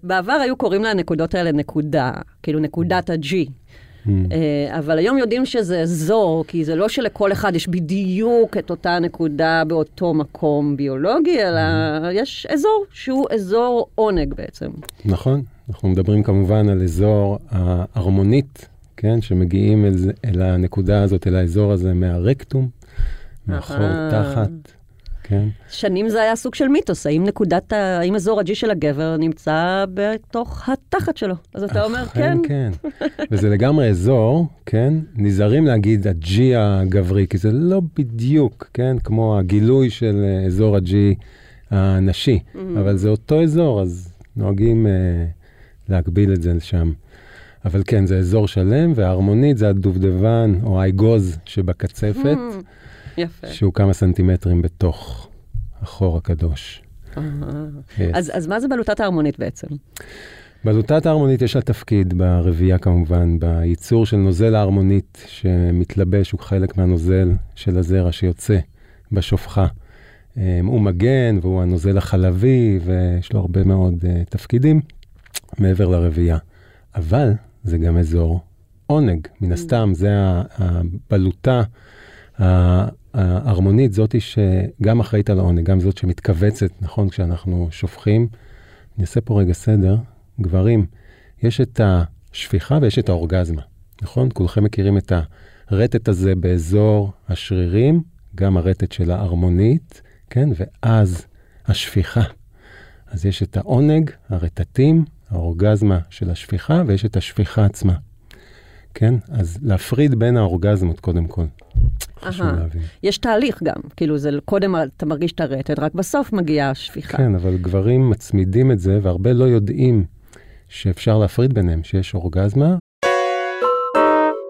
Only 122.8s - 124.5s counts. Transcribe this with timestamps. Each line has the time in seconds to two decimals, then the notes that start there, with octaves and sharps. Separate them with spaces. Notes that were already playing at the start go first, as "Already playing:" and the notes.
123.03 F#4 B4 C#5 F5
123.62 B4 C6 E6
123.95 D#4 F4 G4 A4 C#5 E6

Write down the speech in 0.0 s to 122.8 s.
בעבר היו קוראים לנקודות האלה נקודה, כאילו נקודת ה-G. Mm. אה, אבל היום יודעים שזה אזור, כי זה לא שלכל אחד יש בדיוק את אותה נקודה באותו מקום ביולוגי, אלא יש אזור שהוא אזור עונג בעצם. נכון, אנחנו מדברים כמובן על אזור ההרמונית, כן, שמגיעים אל, אל הנקודה הזאת, אל האזור הזה מהרקטום, מאחור. תחת, כן. שנים זה היה סוג של מיתוס, האם נקודת, ה- האם אזור הג'י של הגבר נמצא בתוך התחת שלו? אז אתה אומר, כן, כן. וזה לגמרי אזור, כן, נזהרים להגיד הג'י הגברי, כי זה לא בדיוק, כן, כמו הגילוי של אה, אזור הג'י הנשי, אבל זה אותו אזור, אז נוהגים אה, להגביל את זה לשם. אבל כן, זה אזור שלם, וההרמונית זה הדובדבן או האגוז שבקצפת, יפה. שהוא כמה סנטימטרים בתוך החור הקדוש. אהה. Yes. אז, אז מה זה בלוטת ההרמונית בעצם? בלוטת ההרמונית יש לה תפקיד ברבייה כמובן, בייצור של נוזל ההרמונית שמתלבש, הוא חלק מהנוזל של הזרע שיוצא בשופחה. אה, הוא מגן והוא הנוזל החלבי ויש לו הרבה מאוד תפקידים מעבר לרבייה. אבל זה גם אזור עונג, מן הסתם, זה הבלוטה ההרמונית, זאתי שגם אחראית על העונג, גם זאת שמתכווצת, נכון, כשאנחנו שופכים. אני אעשה פה רגע סדר. גברים, יש את השפיכה ויש את האורגזמה, נכון? כולכם מכירים את הרטט הזה באזור השרירים, גם הרטט של ההרמונית, כן? ואז השפיכה. אז יש את העונג, הרטטים, האורגזמה של השפיכה, ויש את השפיכה עצמה. כן? אז להפריד בין האורגזמות קודם כל. חשוב. להבין. יש תהליך גם, כאילו זה קודם אתה מרגיש את הרטט, רק בסוף מגיעה השפיכה. כן, אבל גברים מצמידים את זה, והרבה לא יודעים שאפשר להפריד ביניהם, שיש אורגזמה